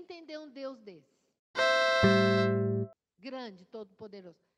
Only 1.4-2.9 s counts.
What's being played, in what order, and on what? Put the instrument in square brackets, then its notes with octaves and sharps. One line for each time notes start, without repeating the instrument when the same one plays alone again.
[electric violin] C5 E5
[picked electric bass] A2 G3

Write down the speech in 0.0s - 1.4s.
entender um Deus desse?